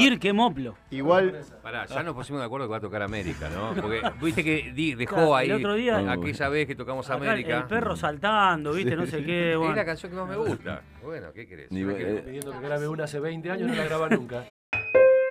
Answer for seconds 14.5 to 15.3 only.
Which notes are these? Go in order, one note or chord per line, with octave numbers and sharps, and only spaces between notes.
D#7
C5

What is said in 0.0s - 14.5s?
Ir, qué moplo. Igual, Pará, ya nos pusimos de acuerdo que va a tocar América, ¿no? Porque viste que di- dejó Claro, ahí el otro día- aquella vez que tocamos Acá América. el perro saltando, ¿viste? No sé qué. Es la canción que más me gusta. Bueno, ¿qué querés? Quiero. eh, Pidiendo que grabe una hace 20 años, no la graba nunca.